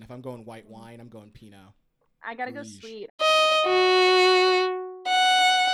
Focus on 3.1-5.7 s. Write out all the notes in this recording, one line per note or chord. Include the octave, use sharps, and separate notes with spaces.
D#5
F#4
F#5